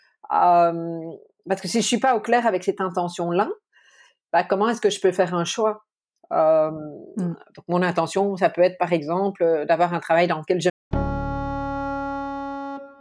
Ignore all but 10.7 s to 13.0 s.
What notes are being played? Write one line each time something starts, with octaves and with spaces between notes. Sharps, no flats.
D1 C#4